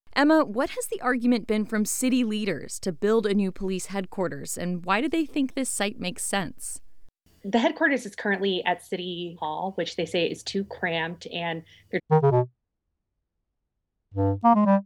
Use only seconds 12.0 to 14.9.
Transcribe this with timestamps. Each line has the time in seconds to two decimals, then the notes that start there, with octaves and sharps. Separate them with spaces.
12.11 D#3
12.22 C#3
12.31 B2
14.14 G2
14.44 A#3
14.55 G#3
14.65 G3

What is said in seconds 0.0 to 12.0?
Emma, what has the argument been from city leaders to build a new police headquarters, and why do they think this site makes sense? The headquarters is currently at City Hall, which they say is too cramped, and they're